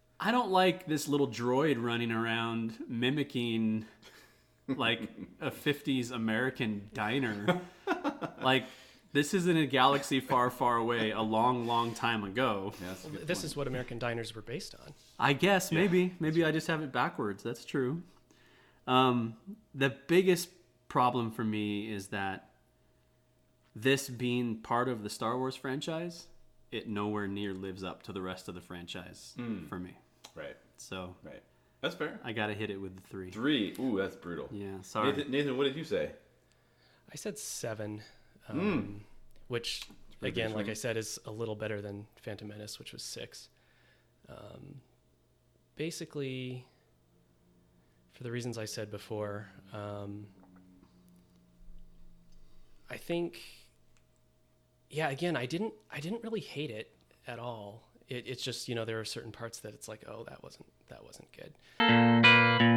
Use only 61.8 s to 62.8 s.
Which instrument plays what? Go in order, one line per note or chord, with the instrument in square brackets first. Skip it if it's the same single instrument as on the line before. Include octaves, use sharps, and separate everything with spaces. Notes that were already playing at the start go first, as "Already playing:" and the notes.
Already playing: [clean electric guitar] A#3 A4
A#2
A#3 B4
A#2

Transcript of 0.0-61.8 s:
I don't like this little droid running around mimicking like a 50s American diner. like this is in a galaxy far, far away, a long, long time ago. Yeah, that's a good This point. is what American diners were based on. I guess maybe maybe I just have it backwards. That's true. Um, the biggest problem for me is that this being part of the Star Wars franchise, it nowhere near lives up to the rest of the franchise for me. right. So Right. That's fair. I got to hit it with the three. Three. Ooh, that's brutal. Yeah, sorry. Nathan, Nathan, what did you say? I said seven, um, which again, like I said, is a little better than Phantom Menace, which was six. Um, basically, for the reasons I said before, um, I think, yeah. Again, I didn't, I didn't really hate it at all. It, it's just you know there are certain parts that it's like, oh, that wasn't that wasn't good.